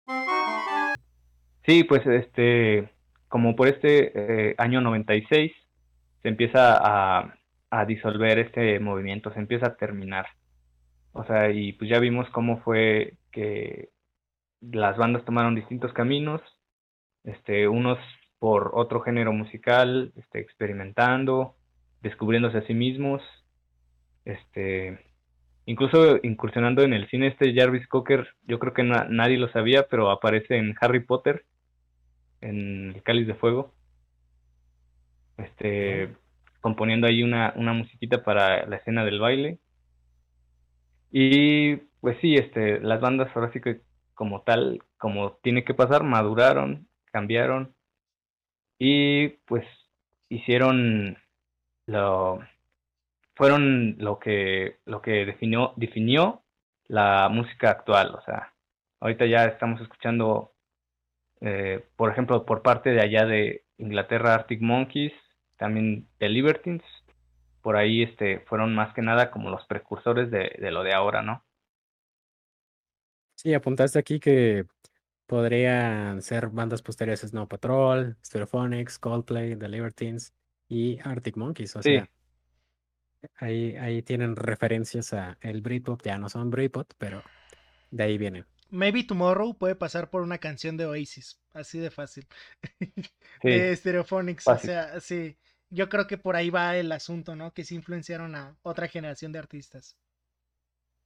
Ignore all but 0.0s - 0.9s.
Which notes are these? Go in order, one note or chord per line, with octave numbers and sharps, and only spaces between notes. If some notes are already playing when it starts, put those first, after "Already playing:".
C4 C6
D#4 F#4 C#6
A3 C6
B5
G4 A5
D4 G#5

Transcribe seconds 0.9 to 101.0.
sí, pues este. Como por este eh, año 96 se empieza a, a disolver este movimiento, se empieza a terminar. O sea, y pues ya vimos cómo fue que las bandas tomaron distintos caminos. Este, unos por otro género musical, este, experimentando, descubriéndose a sí mismos, este, incluso incursionando en el cine este Jarvis Cocker, yo creo que nadie lo sabía, pero aparece en Harry Potter, en El Cáliz de Fuego, este, componiendo ahí una, una musiquita para la escena del baile. Y pues sí, este, las bandas ahora sí que como tal, como tiene que pasar, maduraron, cambiaron, y pues hicieron lo fueron lo que lo que definió definió la música actual o sea ahorita ya estamos escuchando eh, por ejemplo por parte de allá de Inglaterra Arctic Monkeys también The Libertines por ahí este, fueron más que nada como los precursores de, de lo de ahora, ¿no? Sí, apuntaste aquí que podrían ser bandas posteriores Snow Patrol, Stereophonics, Coldplay, The Libertines y Arctic Monkeys. O sea, ahí, ahí tienen referencias a el Britpop. Ya no son Britpop, pero de ahí vienen. Maybe Tomorrow puede pasar por una canción de Oasis, así de fácil. de Stereophonics, o sea, sí. Yo creo que por ahí va el asunto, ¿no? Que sí influenciaron a otra generación de artistas.